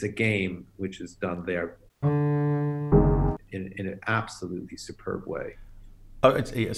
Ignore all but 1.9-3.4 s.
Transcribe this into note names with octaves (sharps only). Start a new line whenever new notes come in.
D3
F#1 E2 D#3 G#3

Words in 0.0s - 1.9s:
a game which is done there